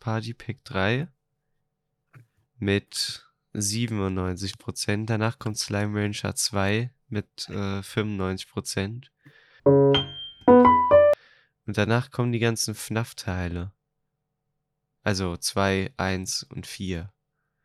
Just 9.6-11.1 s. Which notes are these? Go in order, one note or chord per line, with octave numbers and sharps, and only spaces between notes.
C#3
G7
B3
B5
D5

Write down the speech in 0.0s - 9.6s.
Party Pack 3. Mit 97%. Danach kommt Slime Rancher 2 mit äh, 95%.